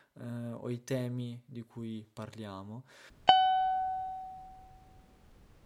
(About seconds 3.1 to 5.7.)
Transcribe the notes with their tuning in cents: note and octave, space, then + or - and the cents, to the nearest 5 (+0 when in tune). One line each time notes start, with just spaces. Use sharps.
F#5 +30